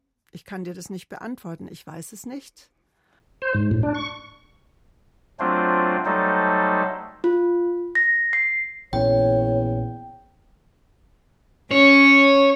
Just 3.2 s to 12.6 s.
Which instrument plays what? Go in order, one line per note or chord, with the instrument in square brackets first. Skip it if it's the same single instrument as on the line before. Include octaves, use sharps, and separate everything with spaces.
[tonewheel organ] C5
G#2
A2
D4
C#6
[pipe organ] F#3 A3 C4 D4 F4 C5
F#3 G3 A3 D#4 A4 C5
[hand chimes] F4
A#6
C7
[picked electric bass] A#1 A#2 C#3 [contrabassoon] E2 [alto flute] C#5 [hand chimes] G5
[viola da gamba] C#4 [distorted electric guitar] C#5